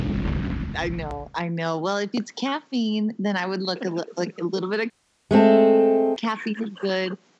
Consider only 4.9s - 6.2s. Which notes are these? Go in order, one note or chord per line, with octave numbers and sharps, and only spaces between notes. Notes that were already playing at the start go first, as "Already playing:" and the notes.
G#3 A3 C4 A4